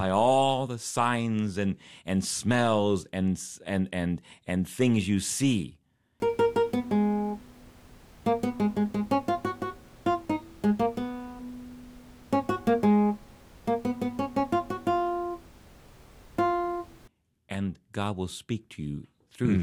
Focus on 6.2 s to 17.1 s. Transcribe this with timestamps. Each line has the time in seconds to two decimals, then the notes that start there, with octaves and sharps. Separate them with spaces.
6.22 A#4
6.39 A#4
6.56 A#4
6.73 B3
6.91 G#3
8.26 A#3
8.43 B3
8.60 G#3
8.76 G#3
8.94 G#3
9.11 C#4
9.28 F4
9.45 F#4
9.62 F#4
10.06 F4
10.29 D#4
10.64 G#3
10.79 A#3
10.97 B3
12.33 C#4
12.49 F#4
12.67 A#3
12.83 G#3
13.67 A#3
13.85 B3
14.01 B3
14.19 C#4
14.36 C#4
14.52 F4
14.70 F#4
14.87 F4
16.38 F4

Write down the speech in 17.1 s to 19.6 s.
And God will speak to you through mm.